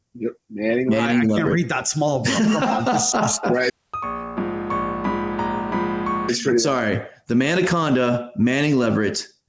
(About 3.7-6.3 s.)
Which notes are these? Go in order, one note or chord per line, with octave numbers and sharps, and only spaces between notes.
D#6
A#1 C#6
G#2 F3
A#1 C#6
G#2 F3 B5
A#1 A#5
G#2 F3 B5
C#6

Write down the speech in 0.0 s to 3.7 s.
Yep. Manning. Man. I, I can't Leverett. read that small, bro. Come on, just- just- Right.